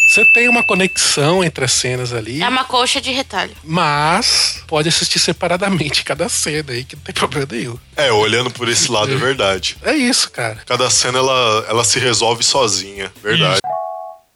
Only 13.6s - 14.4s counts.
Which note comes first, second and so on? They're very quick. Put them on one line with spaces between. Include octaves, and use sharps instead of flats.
F#5 G#5 E5 C#6